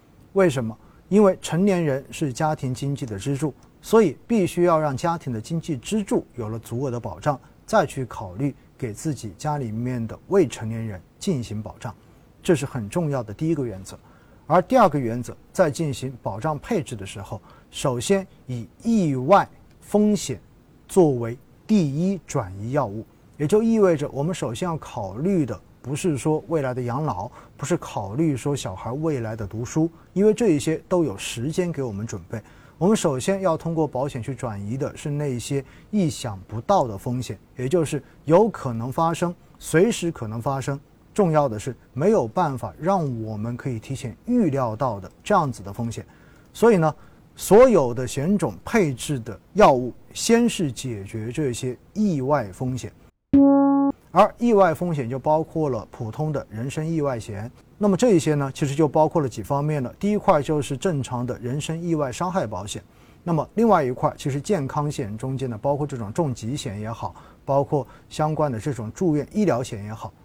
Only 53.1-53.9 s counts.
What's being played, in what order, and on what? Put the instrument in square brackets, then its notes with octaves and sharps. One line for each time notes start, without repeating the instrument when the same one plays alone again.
[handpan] C#4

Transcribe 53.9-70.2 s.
而意外风险就包括了普通的人身意外险，那么这一些呢，其实就包括了几方面了。第一块就是正常的人身意外伤害保险，那么另外一块其实健康险中间呢，包括这种重疾险也好，包括相关的这种住院医疗险也好，